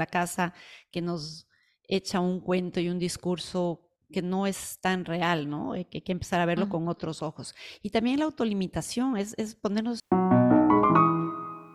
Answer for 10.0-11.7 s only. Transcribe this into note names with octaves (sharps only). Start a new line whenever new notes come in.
F#3
B2
B1
G#3 B5 C#6
C6 D6
E3
C#6 D#6